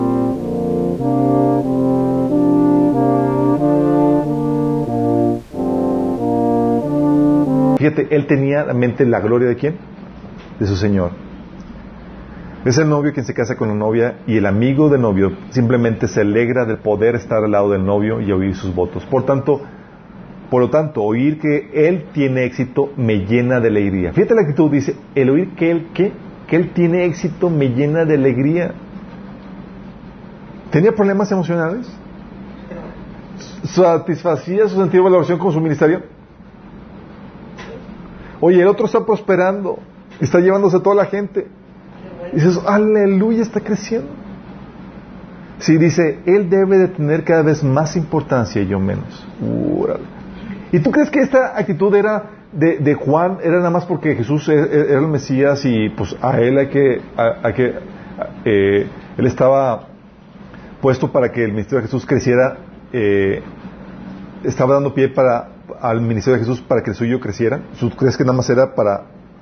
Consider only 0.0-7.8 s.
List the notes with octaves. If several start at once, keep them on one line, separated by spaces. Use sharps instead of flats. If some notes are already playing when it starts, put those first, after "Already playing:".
Already playing: A#2 G3 C4
F2 D3 A#3
C3 A#3 D4
F2 C3 G3 C4
C3 F3 A#3 D4
C3 A#3 D4
D3 F3 D4
D3 A#3 D4
A#2 A#3 D4
G2 D3 F3 C4
A#2 A#3 D4
F2 D3 F3 D4
D3 G3 C4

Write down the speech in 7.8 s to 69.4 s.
Fíjate, él tenía en mente la gloria de quién? De su Señor. Es el novio quien se casa con la novia y el amigo del novio simplemente se alegra de poder estar al lado del novio y oír sus votos. Por tanto, por lo tanto, oír que Él tiene éxito me llena de alegría. Fíjate la actitud, dice, el oír que Él, que Él tiene éxito me llena de alegría. ¿Tenía problemas emocionales? ¿Satisfacía su sentido de valoración con su ministerio? Oye, el otro está prosperando, está llevándose a toda la gente. Dices, aleluya, está creciendo. Sí, dice, Él debe de tener cada vez más importancia y yo menos. ¿Y tú crees que esta actitud era de, Juan, era nada más porque Jesús e, e, era el Mesías y pues a él hay que, que eh, él estaba puesto para que el ministerio de Jesús creciera, eh, estaba dando pie para al ministerio de Jesús para que el suyo creciera? ¿Tú crees que nada más era para